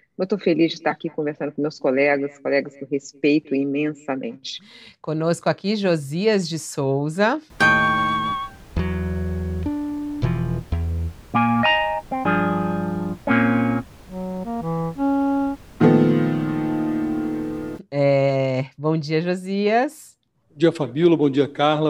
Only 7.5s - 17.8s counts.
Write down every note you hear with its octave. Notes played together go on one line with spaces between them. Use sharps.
D#2 A2 D#5 G5 C#6
E2 F#3
D4
E1 B2 E3 F3
E2
A#2 A#3 G#5
D#5 G#5 A#5
C4
G2 F3 D4 G#4
A#2 A#3 C4 C#4
F#3
A#3
E3
C#4
A#2 D#3 F3 A3 B3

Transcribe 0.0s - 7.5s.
Eu estou feliz de estar aqui conversando com meus colegas, colegas que eu respeito imensamente. Conosco aqui Josias de Souza.